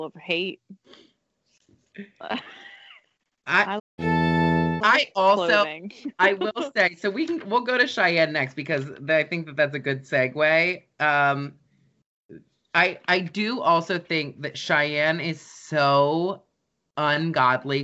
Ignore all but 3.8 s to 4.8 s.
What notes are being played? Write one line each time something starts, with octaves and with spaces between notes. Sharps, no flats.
E2 A4 A5